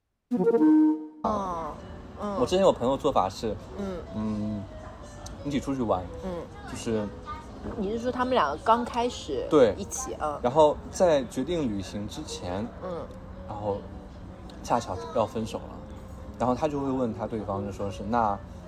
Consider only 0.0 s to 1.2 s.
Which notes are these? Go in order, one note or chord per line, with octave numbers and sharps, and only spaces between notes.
B3
F#3
A#4
A#3
D#4